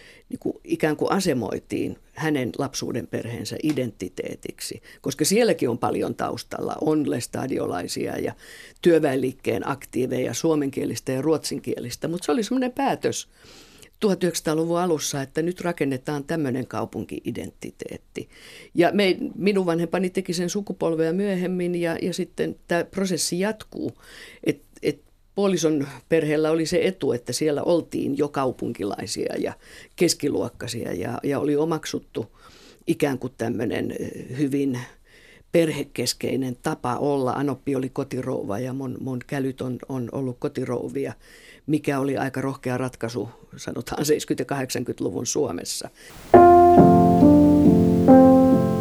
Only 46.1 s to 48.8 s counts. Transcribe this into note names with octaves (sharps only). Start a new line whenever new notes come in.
F2 F4
C3 F3 A3 F4
F2 D4
C3 F3 A3
F2 C4
C3 F3 A3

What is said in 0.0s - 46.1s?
niin kuin ikään kuin asemoitiin hänen lapsuuden perheensä identiteetiksi, koska sielläkin on paljon taustalla, on lestadiolaisia ja työväenliikkeen aktiiveja, suomenkielistä ja ruotsinkielistä, mutta se oli semmoinen päätös 1900-luvun alussa, että nyt rakennetaan tämmöinen kaupunkiidentiteetti. Ja me, minun vanhempani teki sen sukupolvea myöhemmin ja, ja sitten tämä prosessi jatkuu, että et puolison perheellä oli se etu, että siellä oltiin jo kaupunkilaisia ja keskiluokkaisia ja, ja oli omaksuttu ikään kuin tämmöinen eh, hyvin perhekeskeinen tapa olla. Anoppi oli kotirouva ja mun, mun kälyt on, on ollut kotirouvia, mikä oli aika rohkea ratkaisu, sanotaan 70- ja 80-luvun Suomessa.